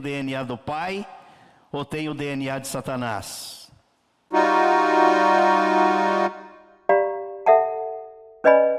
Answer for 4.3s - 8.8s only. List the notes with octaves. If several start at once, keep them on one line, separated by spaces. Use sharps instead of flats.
G3 D#4 F4 F#4
G4 D5 F5 A#5 B5
A4 E5 F#5 A5
C#4 B4 D5 D#5 G#5 B5